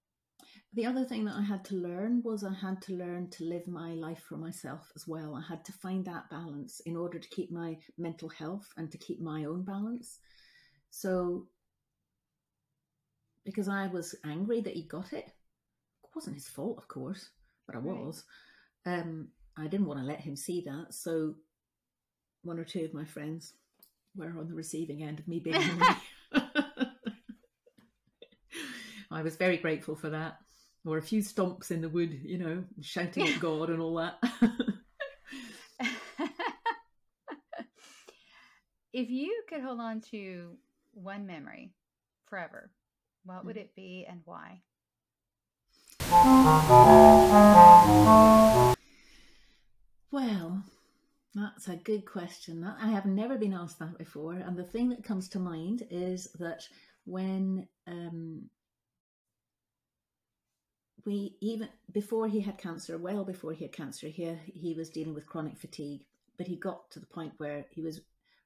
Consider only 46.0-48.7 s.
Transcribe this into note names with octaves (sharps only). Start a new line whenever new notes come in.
F3
C4
D#3
B2
D2
G#3
F3
G#2
A3
B2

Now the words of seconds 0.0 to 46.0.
the other thing that I had to learn was I had to learn to live my life for myself as well. I had to find that balance in order to keep my mental health and to keep my own balance. So, because I was angry that he got it, it wasn't his fault, of course, but I was. Right. Um, I didn't want to let him see that. So, one or two of my friends were on the receiving end of me being angry. I was very grateful for that. Or a few stomps in the wood, you know, shouting at God and all that. if you could hold on to one memory forever, what would hmm. it be and why?